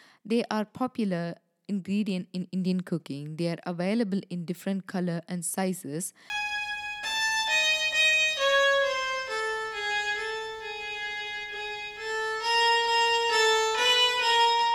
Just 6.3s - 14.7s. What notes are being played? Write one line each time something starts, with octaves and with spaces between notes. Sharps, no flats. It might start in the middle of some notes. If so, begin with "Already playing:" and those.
Already playing: G#5
A5
D#5
D#5
C#5
C5
A4
G#4
A4
G#4
G#4
A4
A#4
A#4
A4
B4
A#4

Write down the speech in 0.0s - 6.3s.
They are popular ingredient in Indian cooking. They are available in different color and sizes